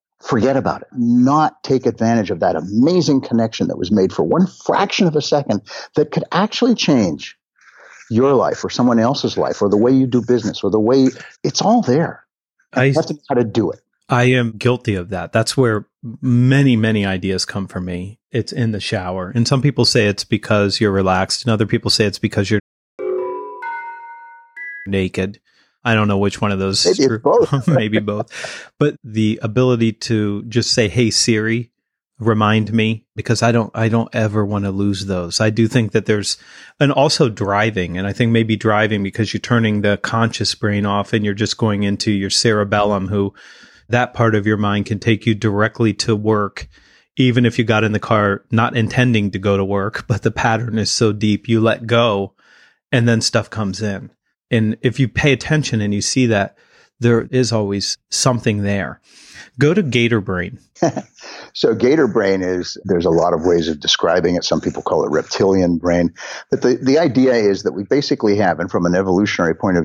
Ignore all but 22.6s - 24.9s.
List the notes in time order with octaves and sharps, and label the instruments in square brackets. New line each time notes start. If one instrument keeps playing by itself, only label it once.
[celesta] D4 F#4 G#4 B4 C5
B5
A#5 F#6 C7
G#6 B6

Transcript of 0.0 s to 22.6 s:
forget about it, not take advantage of that amazing connection that was made for one fraction of a second that could actually change your life or someone else's life or the way you do business or the way it's all there. I You have to know how to do it. I am guilty of that. That's where many, many ideas come from me. It's in the shower. And some people say it's because you're relaxed, and other people say it's because you're